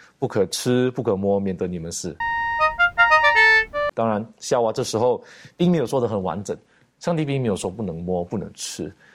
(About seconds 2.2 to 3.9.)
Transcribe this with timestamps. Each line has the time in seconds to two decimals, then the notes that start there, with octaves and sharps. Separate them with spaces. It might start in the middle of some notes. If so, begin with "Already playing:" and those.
Already playing: A#5
2.60 D#5
2.79 F5
2.98 F5 A#5
3.11 D#5
3.24 D5
3.36 A4
3.74 D5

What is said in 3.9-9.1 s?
当然，夏娃这时候并没有说的很完整，上帝并没有说不能摸，不能吃。